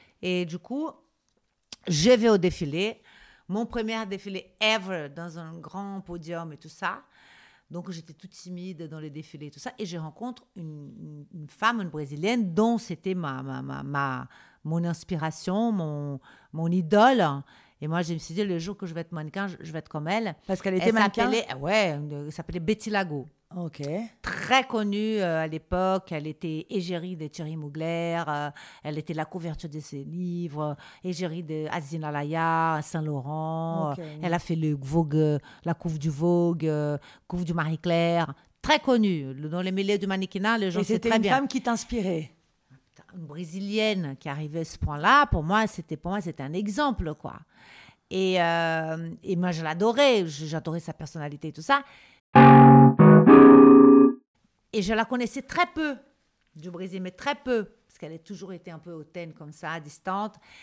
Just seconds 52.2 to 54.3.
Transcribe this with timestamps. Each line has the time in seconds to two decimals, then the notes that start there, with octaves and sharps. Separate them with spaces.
52.35 C#3 A#3 G4 C5 G5 G#5
52.99 D#3 G#3 F#4 B4
53.26 B3 C#4 D#4 G4 G#4